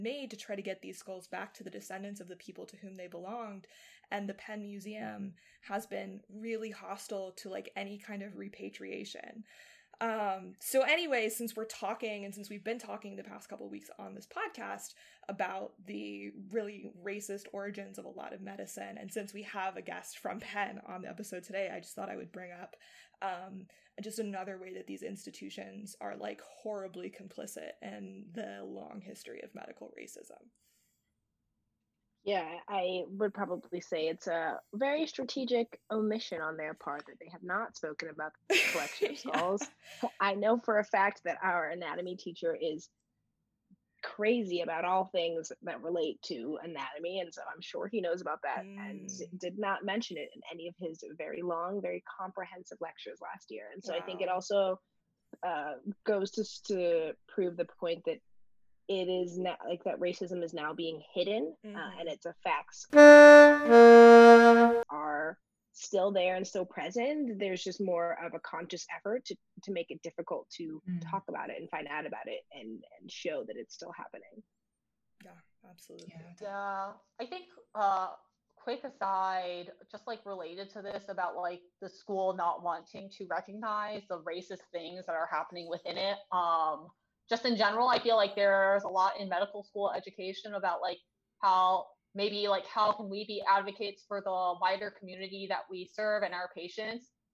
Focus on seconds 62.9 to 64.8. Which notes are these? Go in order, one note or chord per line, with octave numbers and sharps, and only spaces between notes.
D4
A#3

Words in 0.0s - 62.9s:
made to try to get these skulls back to the descendants of the people to whom they belonged. And the Penn Museum has been really hostile to like any kind of repatriation. Um, so anyway, since we're talking and since we've been talking the past couple weeks on this podcast about the really racist origins of a lot of medicine, and since we have a guest from Penn on the episode today, I just thought I would bring up um, just another way that these institutions are like horribly complicit in the long history of medical racism. Yeah, I would probably say it's a very strategic omission on their part that they have not spoken about the collection of skulls. yeah. I know for a fact that our anatomy teacher is crazy about all things that relate to anatomy, and so I'm sure he knows about that mm. and did not mention it in any of his very long, very comprehensive lectures last year. And so wow. I think it also uh, goes to, to prove the point that it is now like that racism is now being hidden uh, mm-hmm. uh, and its effects